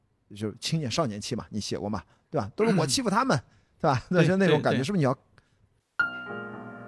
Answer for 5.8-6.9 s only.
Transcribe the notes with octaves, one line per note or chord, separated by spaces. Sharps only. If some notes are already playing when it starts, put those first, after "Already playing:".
B1 F6
A#2 G#3
B1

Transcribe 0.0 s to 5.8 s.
就是青年少年期嘛，你写过嘛，对吧？都是我欺负他们，对吧？那 就那种感觉，是不是你要